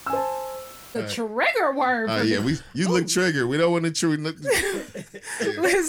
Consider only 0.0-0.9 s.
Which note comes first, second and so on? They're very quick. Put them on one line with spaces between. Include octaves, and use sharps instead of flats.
E6 G#5 C5 A5